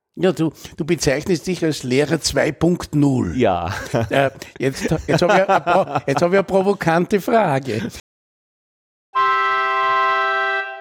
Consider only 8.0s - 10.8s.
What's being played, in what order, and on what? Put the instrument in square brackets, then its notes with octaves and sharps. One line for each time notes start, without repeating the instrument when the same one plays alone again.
[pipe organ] G4 E5 [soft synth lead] C6